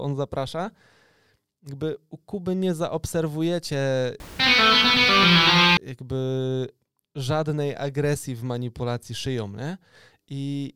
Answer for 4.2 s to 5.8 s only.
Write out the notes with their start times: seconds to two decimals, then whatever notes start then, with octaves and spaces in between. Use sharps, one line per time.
4.40 C4
4.47 B3
4.59 A3
4.72 B3
4.84 B3
4.97 B3
5.09 G3
5.22 F3
5.35 E3
5.47 F3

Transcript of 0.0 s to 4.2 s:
on zaprasza. Jakby u Kuby nie zaobserwujecie